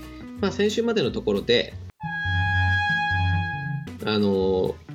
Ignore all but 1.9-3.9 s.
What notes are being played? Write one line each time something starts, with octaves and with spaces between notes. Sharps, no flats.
E3 G#5
F#2
F#2
A3
E3
F#2
E3
C#3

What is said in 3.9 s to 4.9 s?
あの